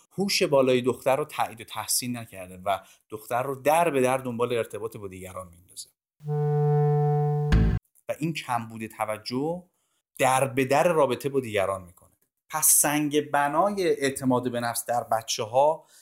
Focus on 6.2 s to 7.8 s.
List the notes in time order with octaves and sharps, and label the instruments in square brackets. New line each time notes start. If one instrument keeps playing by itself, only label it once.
[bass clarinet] D3
[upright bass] A1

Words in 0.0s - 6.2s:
هوش بالای دختر رو تایید و تحسین نکرده و دختر رو در به در دنبال ارتباط با دیگران میندازه.